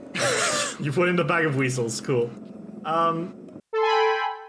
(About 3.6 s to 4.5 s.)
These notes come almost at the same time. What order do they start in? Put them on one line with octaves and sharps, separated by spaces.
A4 C6 G#5 B5 G5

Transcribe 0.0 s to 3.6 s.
You put it in the bag of weasels. Cool. Um,